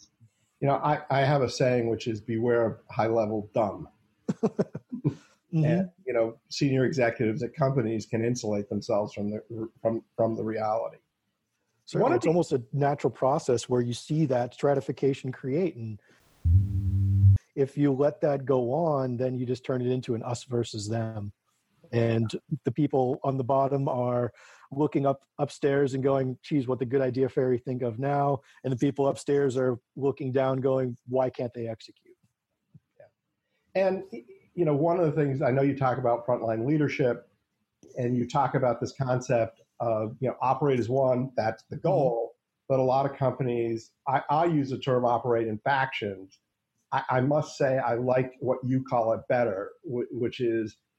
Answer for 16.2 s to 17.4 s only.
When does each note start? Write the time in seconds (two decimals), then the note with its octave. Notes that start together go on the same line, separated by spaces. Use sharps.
16.45 E2
16.53 G2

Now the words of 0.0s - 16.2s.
You know i, I have a saying which is beware of high level dumb mm-hmm. and you know senior executives at companies can insulate themselves from the from from the reality. So it's the, almost a natural process where you see that stratification create, and